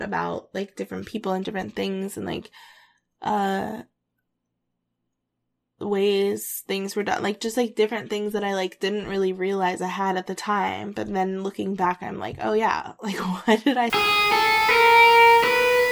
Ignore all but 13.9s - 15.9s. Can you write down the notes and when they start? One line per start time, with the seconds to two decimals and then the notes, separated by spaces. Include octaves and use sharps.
13.94 G#4
14.32 A4
14.69 A#4
15.44 B4